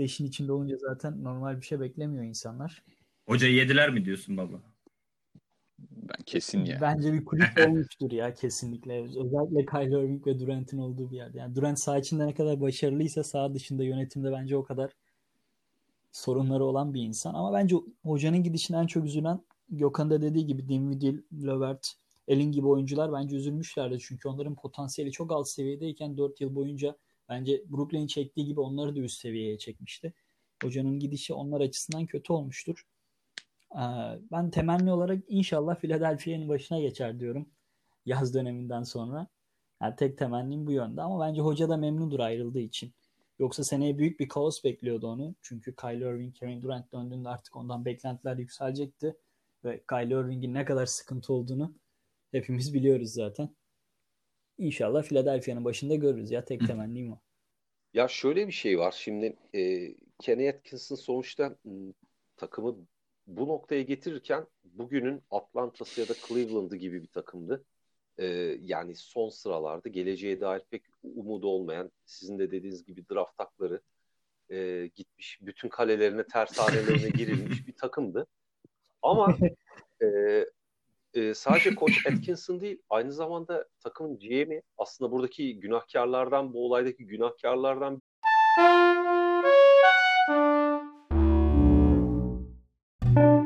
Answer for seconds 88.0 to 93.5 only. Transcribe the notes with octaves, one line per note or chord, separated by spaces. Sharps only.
A5
F4
F4
C#5
F#5
D4
D2 E4
B1 D4
B2 C4
D4